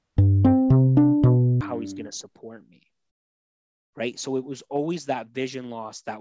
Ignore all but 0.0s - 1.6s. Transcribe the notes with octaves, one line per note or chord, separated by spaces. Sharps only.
G2
C4
C3
D4
B2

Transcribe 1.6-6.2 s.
how he's going to hmm. support me right? So it was always that vision loss that